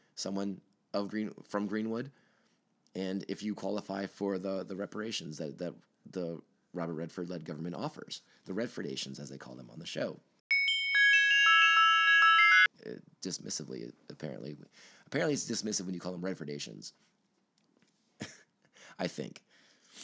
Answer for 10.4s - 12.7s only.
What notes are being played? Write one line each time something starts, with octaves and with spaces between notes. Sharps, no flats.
C#7
G7
G#6
E7
F7
E6
E7
E6
G#6
E6
C7
F#6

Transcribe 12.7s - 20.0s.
uh, dismissively apparently. Apparently, it's dismissive when you call them Redfordations. I think,